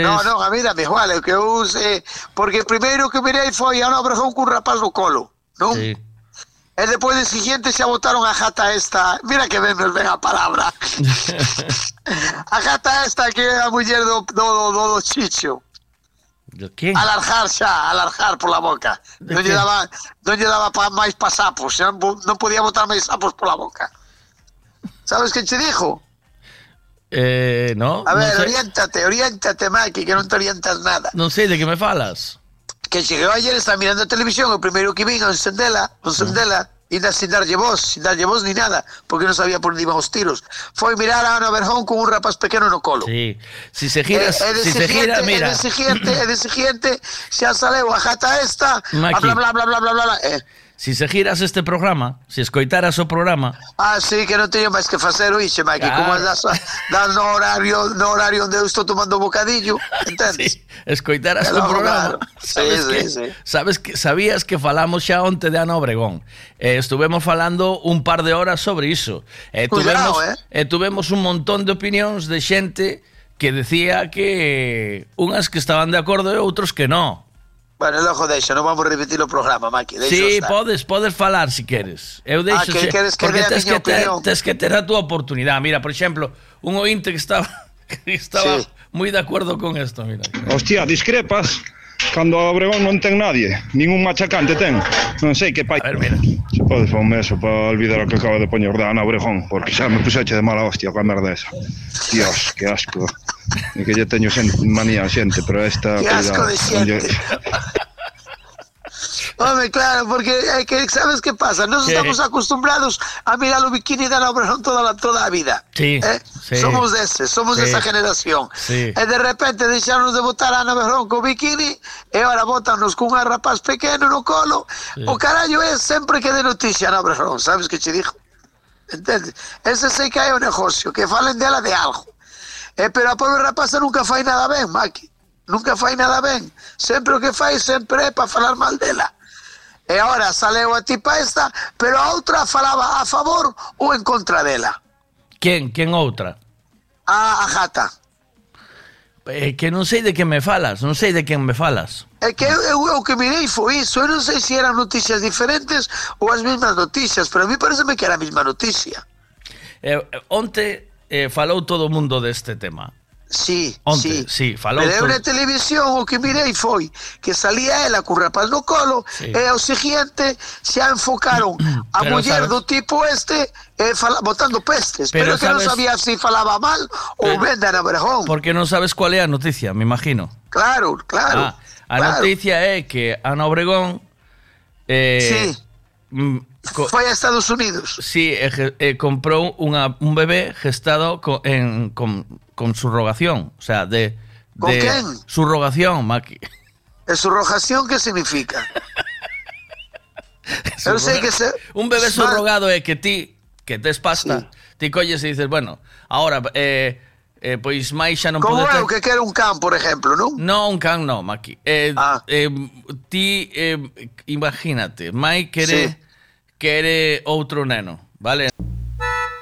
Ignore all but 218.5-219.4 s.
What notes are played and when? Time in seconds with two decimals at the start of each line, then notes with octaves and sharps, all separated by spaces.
218.60 A#1
219.01 B4 A5 E6